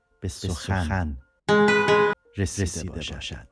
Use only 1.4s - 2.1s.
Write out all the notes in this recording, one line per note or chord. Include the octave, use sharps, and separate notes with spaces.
G#3
B4
G#3